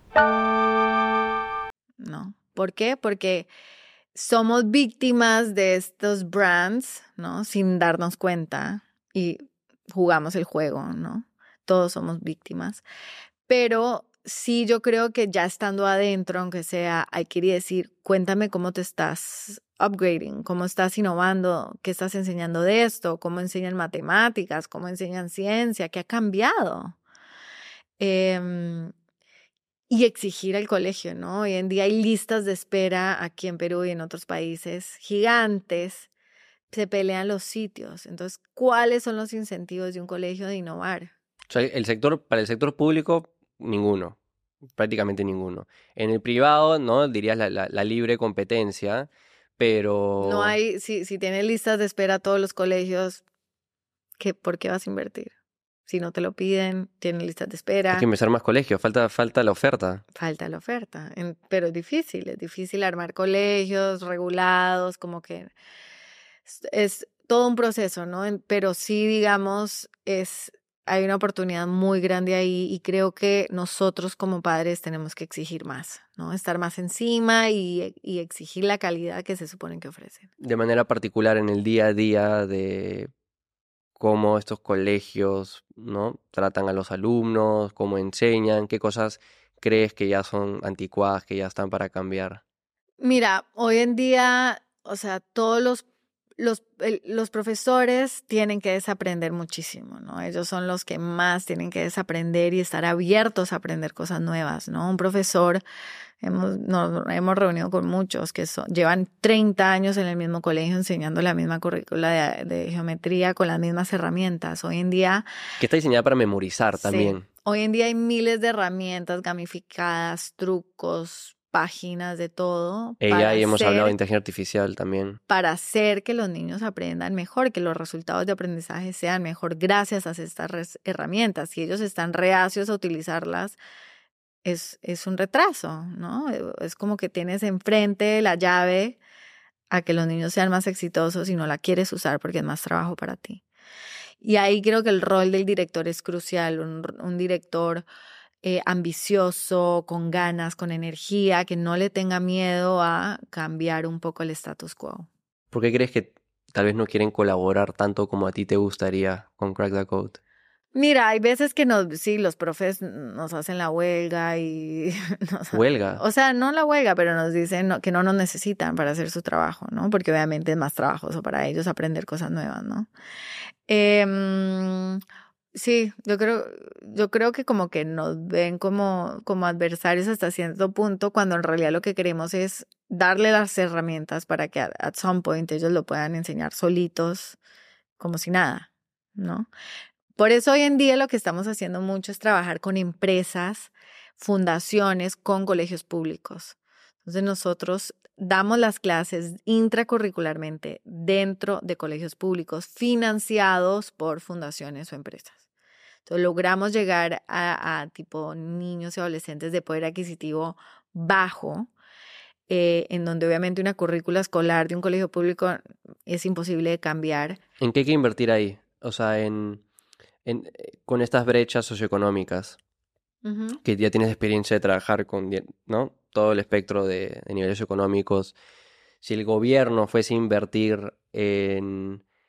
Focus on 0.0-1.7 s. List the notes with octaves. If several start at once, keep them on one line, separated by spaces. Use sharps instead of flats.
A3 A4 D#5 G5 A5 D6 F#6